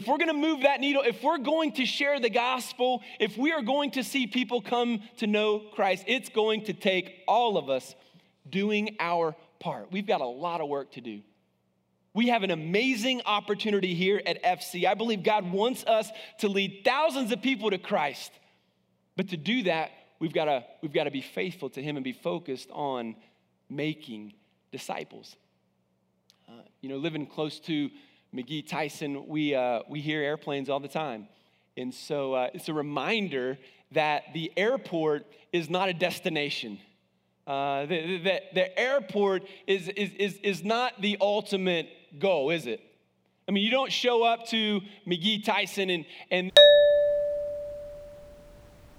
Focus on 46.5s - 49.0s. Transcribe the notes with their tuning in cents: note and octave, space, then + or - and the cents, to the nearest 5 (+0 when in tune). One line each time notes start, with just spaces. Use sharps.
D5 -5